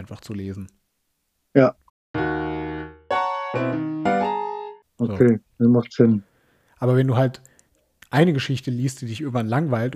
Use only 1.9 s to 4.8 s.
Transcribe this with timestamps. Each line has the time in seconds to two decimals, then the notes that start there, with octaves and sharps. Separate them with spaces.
2.14 D#2 F#4
3.11 C#5 F#5 A5 A#5 C#6
3.54 B2 C4 E4
3.72 D#3
4.05 G3 B3 D5 F5 F#5
4.20 G#4 A5 A#5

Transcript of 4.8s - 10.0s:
okay, das macht Sinn. Aber wenn du halt eine Geschichte liest, die dich irgendwann langweilt